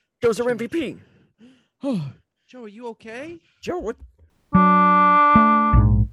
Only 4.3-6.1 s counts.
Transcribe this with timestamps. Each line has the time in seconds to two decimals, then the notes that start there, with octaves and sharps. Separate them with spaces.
4.55 F#3 D4
5.35 A3
5.73 A#1 G#2